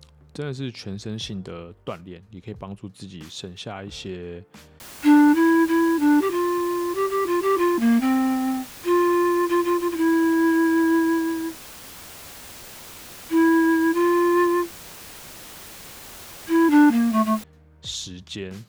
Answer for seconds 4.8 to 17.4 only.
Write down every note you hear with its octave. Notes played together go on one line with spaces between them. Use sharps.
D4
E4
E4
D4
G4
F4
G4
G4
F4
G4
F4
A#3
C4
F4
F4
F4
F4
F4
E4
E4
F4
E4
D4
A#3
A3
A3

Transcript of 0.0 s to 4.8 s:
真的是全身性的锻炼，也可以帮助自己省下一些